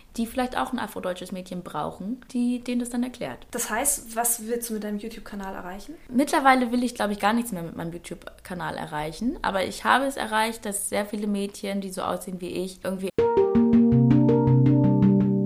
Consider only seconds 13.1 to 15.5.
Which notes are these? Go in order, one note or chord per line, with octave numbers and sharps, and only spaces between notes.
A#4
G4
A#3
A#3
C3
D4
A#4
C3
D4
G3
G3
G3